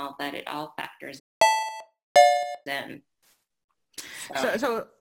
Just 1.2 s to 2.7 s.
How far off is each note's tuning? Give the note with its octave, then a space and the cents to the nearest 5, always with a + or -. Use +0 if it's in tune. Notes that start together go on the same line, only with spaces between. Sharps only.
E5 +0 A5 +0
D5 -10 F5 +40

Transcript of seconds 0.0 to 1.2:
all of that. It all factors